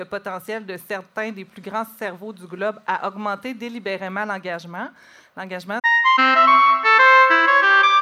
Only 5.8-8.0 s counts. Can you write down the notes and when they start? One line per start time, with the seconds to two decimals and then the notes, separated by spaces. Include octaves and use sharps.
5.84 A#5
6.04 C6
6.18 C4
6.35 E5
6.47 C#6
6.84 A4
6.99 C5
7.30 E4
7.47 C#5
7.62 G4
7.83 D6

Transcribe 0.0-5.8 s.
potentiel de certains des plus grands cerveaux du globe à augmenter délibérément l'engagement. L'engagement,